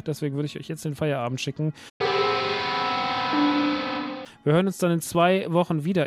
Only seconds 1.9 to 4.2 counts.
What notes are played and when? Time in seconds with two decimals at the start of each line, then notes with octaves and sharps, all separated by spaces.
2.01 B3 C4 G4 G#4
3.33 D4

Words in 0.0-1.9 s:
Deswegen würde ich euch jetzt den Feierabend schicken.